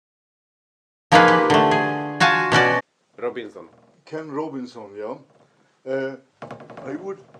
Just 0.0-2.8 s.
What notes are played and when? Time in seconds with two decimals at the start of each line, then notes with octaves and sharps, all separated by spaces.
1.12 F3 A#3 D#4 F4 G#4 B4
1.28 G4
1.50 D3 A3
1.71 G#4
2.20 F4 F#4 G#5 A5
2.52 B2 C#4 F#4 D5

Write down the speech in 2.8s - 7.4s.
Robinson. Ken Robinson, yeah. Uh, I would